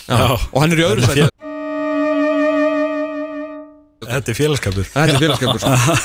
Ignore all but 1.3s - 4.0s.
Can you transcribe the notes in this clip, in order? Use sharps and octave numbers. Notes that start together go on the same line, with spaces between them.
D4 D#5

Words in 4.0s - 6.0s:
Þetta er félagskapur. Þetta er félagskapur sko.